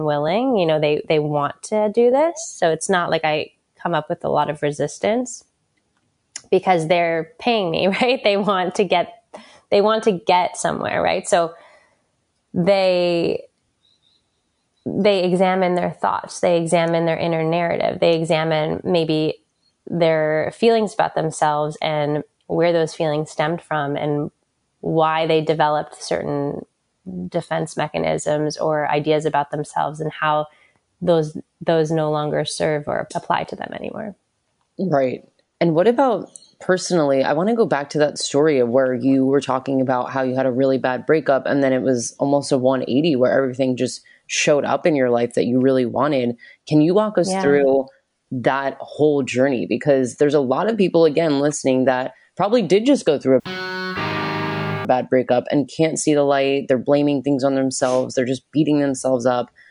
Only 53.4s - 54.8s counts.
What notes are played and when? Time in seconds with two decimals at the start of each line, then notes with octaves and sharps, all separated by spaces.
53.47 F#3
53.97 G#2 D#3 G4 D#5 G#5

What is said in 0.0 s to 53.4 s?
willing. You know, they they want to do this, so it's not like I come up with a lot of resistance because they're paying me, right? They want to get, they want to get somewhere, right? So they, they examine their thoughts. They examine their inner narrative. They examine maybe their feelings about themselves and where those feelings stemmed from and why they developed certain defense mechanisms or ideas about themselves and how those those no longer serve or apply to them anymore. Right. And what about personally, I want to go back to that story of where you were talking about how you had a really bad breakup and then it was almost a 180 where everything just showed up in your life that you really wanted. Can you walk us yeah. through that whole journey? Because there's a lot of people, again, listening that probably did just go through a